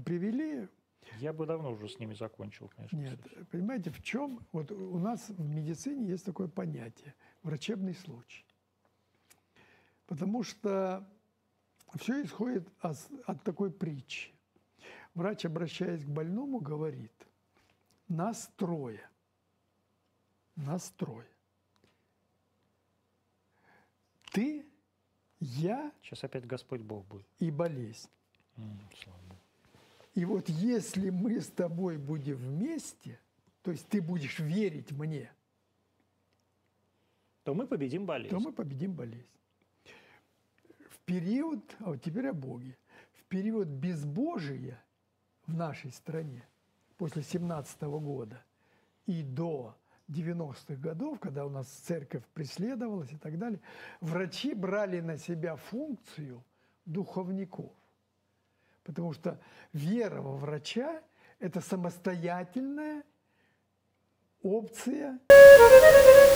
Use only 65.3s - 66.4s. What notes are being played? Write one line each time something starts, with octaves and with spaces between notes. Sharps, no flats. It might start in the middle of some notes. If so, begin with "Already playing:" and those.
Already playing: C#5
A#4
C5
D#5
C#5
C5
C#5